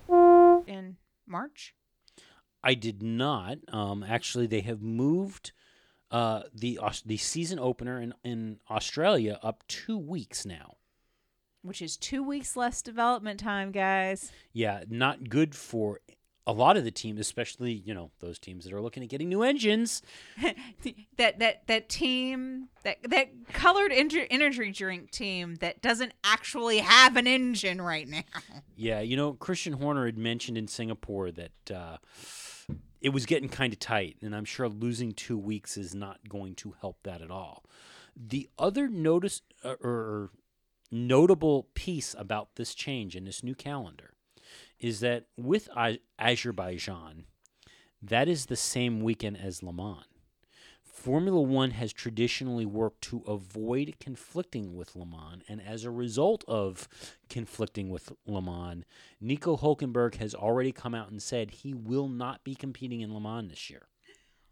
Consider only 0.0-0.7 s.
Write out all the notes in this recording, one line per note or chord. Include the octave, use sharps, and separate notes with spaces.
F4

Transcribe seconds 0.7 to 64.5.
in March? I did not. Um, actually, they have moved uh, the the season opener in, in Australia up two weeks now. which is two weeks less development time, guys. Yeah, not good for a lot of the teams, especially you know those teams that are looking at getting new engines. that that that team that that colored energy, energy drink team that doesn't actually have an engine right now. Yeah, you know, Christian Horner had mentioned in Singapore that uh, it was getting kind of tight, and I'm sure losing two weeks is not going to help that at all. The other notice uh, or notable piece about this change in this new calendar is that with Azerbaijan, that is the same weekend as Le Mans. Formula One has traditionally worked to avoid conflicting with Le Mans, and as a result of conflicting with Le Mans, Nico Hulkenberg has already come out and said he will not be competing in Le Mans this year.